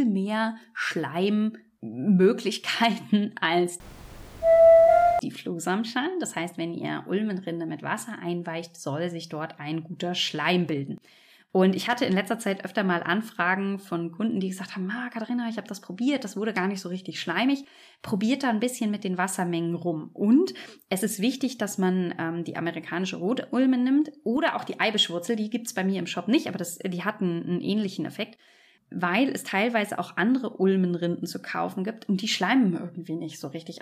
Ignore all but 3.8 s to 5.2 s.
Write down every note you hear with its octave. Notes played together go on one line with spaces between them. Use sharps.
E5
F5